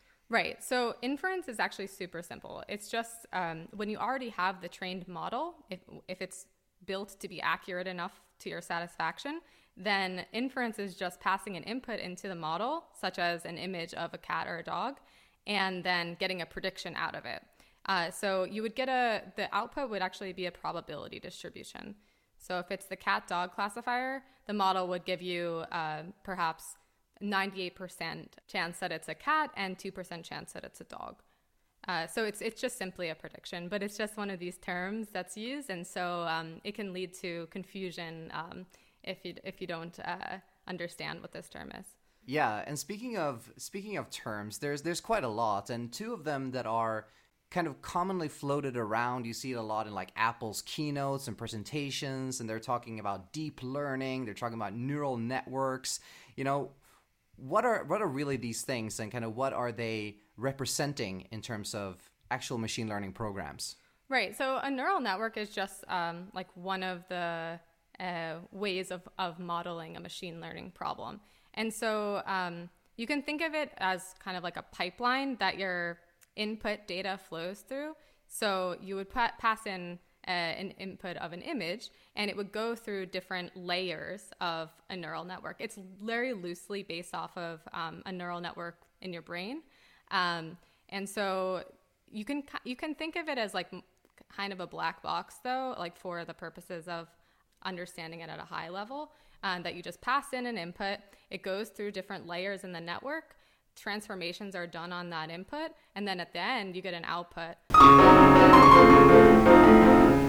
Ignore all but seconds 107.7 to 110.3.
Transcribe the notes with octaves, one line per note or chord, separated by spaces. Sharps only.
D#6
C#3 C#6
F#3 C4 D#4
C#3
F#3 C4 D#4
C#3 C6
C#6
F3 A3 C4 C6
C#3 C#6
F3 A3 C4
A2
F3 C4 D#4
A2
F3 C4 D#4
C#3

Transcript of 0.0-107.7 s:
Right. So inference is actually super simple. It's just um, when you already have the trained model, if, if it's built to be accurate enough to your satisfaction, then inference is just passing an input into the model, such as an image of a cat or a dog, and then getting a prediction out of it. Uh, so you would get a, the output would actually be a probability distribution. So if it's the cat dog classifier, the model would give you uh, perhaps 98% chance that it's a cat and 2% chance that it's a dog. Uh, so it's it's just simply a prediction, but it's just one of these terms that's used, and so um, it can lead to confusion um, if you if you don't uh, understand what this term is. Yeah, and speaking of speaking of terms, there's there's quite a lot, and two of them that are kind of commonly floated around. You see it a lot in like Apple's keynotes and presentations, and they're talking about deep learning. They're talking about neural networks. You know, what are what are really these things, and kind of what are they representing in terms of actual machine learning programs? Right. So a neural network is just um, like one of the uh, ways of, of modeling a machine learning problem. And so um, you can think of it as kind of like a pipeline that your input data flows through. So you would pa- pass in uh, an input of an image and it would go through different layers of a neural network. It's very loosely based off of um, a neural network in your brain. Um, and so you can you can think of it as like kind of a black box though, like for the purposes of understanding it at a high level um, that you just pass in an input it goes through different layers in the network transformations are done on that input and then at the end you get an output